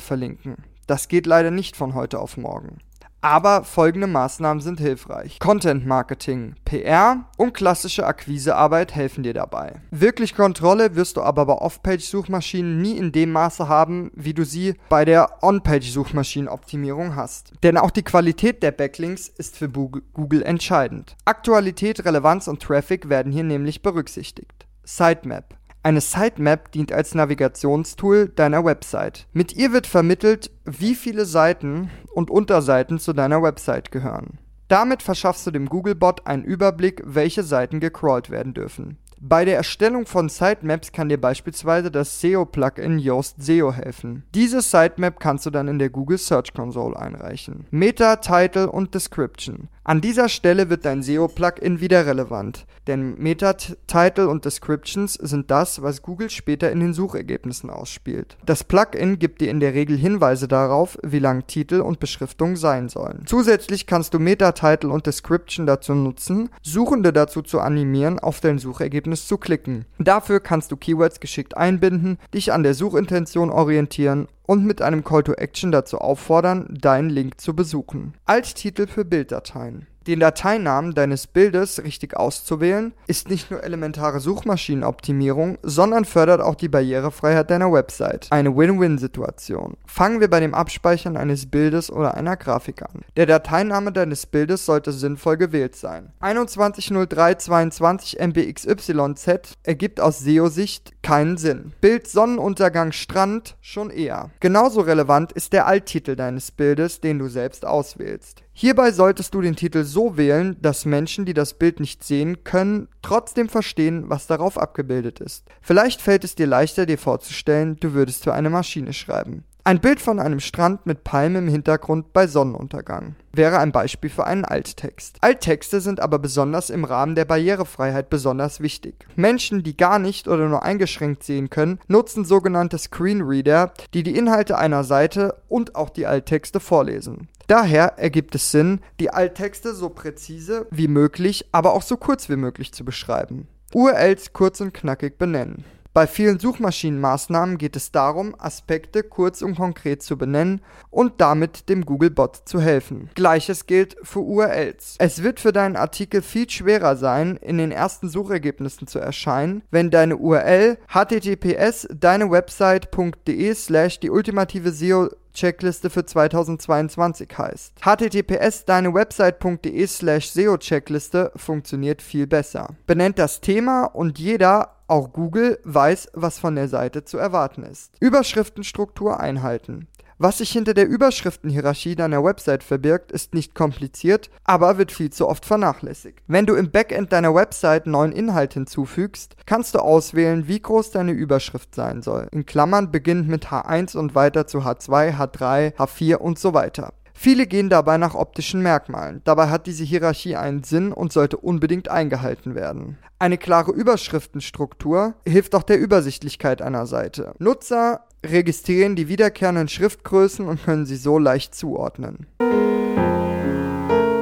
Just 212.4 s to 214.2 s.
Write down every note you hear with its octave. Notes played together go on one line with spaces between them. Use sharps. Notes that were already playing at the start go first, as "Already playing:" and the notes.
Already playing: B3 A#4
G#3
F2
C#3
A3 A#4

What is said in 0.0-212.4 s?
verlinken? Das geht leider nicht von heute auf morgen. Aber folgende Maßnahmen sind hilfreich. Content Marketing, PR und klassische Akquisearbeit helfen dir dabei. Wirklich Kontrolle wirst du aber bei Off-Page-Suchmaschinen nie in dem Maße haben, wie du sie bei der On-Page-Suchmaschinenoptimierung hast. Denn auch die Qualität der Backlinks ist für Google entscheidend. Aktualität, Relevanz und Traffic werden hier nämlich berücksichtigt. Sitemap. Eine Sitemap dient als Navigationstool deiner Website. Mit ihr wird vermittelt, wie viele Seiten und Unterseiten zu deiner Website gehören. Damit verschaffst du dem Googlebot einen Überblick, welche Seiten gecrawlt werden dürfen. Bei der Erstellung von Sitemaps kann dir beispielsweise das SEO-Plugin Yoast SEO helfen. Diese Sitemap kannst du dann in der Google Search Console einreichen. Meta, Title und Description. An dieser Stelle wird dein SEO-Plugin wieder relevant, denn Meta-Title und Descriptions sind das, was Google später in den Suchergebnissen ausspielt. Das Plugin gibt dir in der Regel Hinweise darauf, wie lang Titel und Beschriftung sein sollen. Zusätzlich kannst du Meta-Title und Description dazu nutzen, Suchende dazu zu animieren, auf dein Suchergebnis zu klicken. Dafür kannst du Keywords geschickt einbinden, dich an der Suchintention orientieren und mit einem Call to Action dazu auffordern, deinen Link zu besuchen. Alttitel für Bilddateien. Den Dateinamen deines Bildes richtig auszuwählen, ist nicht nur elementare Suchmaschinenoptimierung, sondern fördert auch die Barrierefreiheit deiner Website. Eine Win-Win-Situation. Fangen wir bei dem Abspeichern eines Bildes oder einer Grafik an. Der Dateiname deines Bildes sollte sinnvoll gewählt sein. 210322 MBXYZ ergibt aus SEO-Sicht keinen Sinn. Bild Sonnenuntergang Strand schon eher. Genauso relevant ist der Alttitel deines Bildes, den du selbst auswählst. Hierbei solltest du den Titel so wählen, dass Menschen, die das Bild nicht sehen können, trotzdem verstehen, was darauf abgebildet ist. Vielleicht fällt es dir leichter, dir vorzustellen, du würdest für eine Maschine schreiben. Ein Bild von einem Strand mit Palmen im Hintergrund bei Sonnenuntergang wäre ein Beispiel für einen Alttext. Alttexte sind aber besonders im Rahmen der Barrierefreiheit besonders wichtig. Menschen, die gar nicht oder nur eingeschränkt sehen können, nutzen sogenannte Screenreader, die die Inhalte einer Seite und auch die Alttexte vorlesen. Daher ergibt es Sinn, die Alttexte so präzise wie möglich, aber auch so kurz wie möglich zu beschreiben. URLs kurz und knackig benennen. Bei vielen Suchmaschinenmaßnahmen geht es darum, Aspekte kurz und konkret zu benennen und damit dem Googlebot zu helfen. Gleiches gilt für URLs. Es wird für deinen Artikel viel schwerer sein, in den ersten Suchergebnissen zu erscheinen, wenn deine URL https deinewebsite.de slash die ultimative SEO Checkliste für 2022 heißt. https deinewebsite.de slash SEO Checkliste funktioniert viel besser. Benennt das Thema und jeder auch Google weiß, was von der Seite zu erwarten ist. Überschriftenstruktur einhalten. Was sich hinter der Überschriftenhierarchie deiner Website verbirgt, ist nicht kompliziert, aber wird viel zu oft vernachlässigt. Wenn du im Backend deiner Website neuen Inhalt hinzufügst, kannst du auswählen, wie groß deine Überschrift sein soll. In Klammern beginnt mit H1 und weiter zu H2, H3, H4 und so weiter. Viele gehen dabei nach optischen Merkmalen. Dabei hat diese Hierarchie einen Sinn und sollte unbedingt eingehalten werden. Eine klare Überschriftenstruktur hilft auch der Übersichtlichkeit einer Seite. Nutzer registrieren die wiederkehrenden Schriftgrößen und können sie so leicht zuordnen.